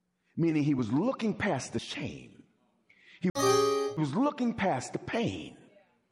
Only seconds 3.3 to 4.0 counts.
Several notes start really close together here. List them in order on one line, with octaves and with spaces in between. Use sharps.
C#4 D#5 G4 G5 G#4